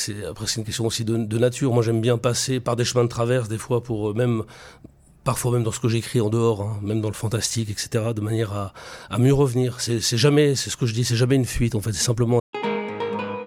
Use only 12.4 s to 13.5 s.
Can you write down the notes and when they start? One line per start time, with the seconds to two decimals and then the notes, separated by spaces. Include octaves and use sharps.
12.54 G#4
12.63 G#3 A#4
12.88 G#2
13.00 A#4
13.13 G#2
13.19 B4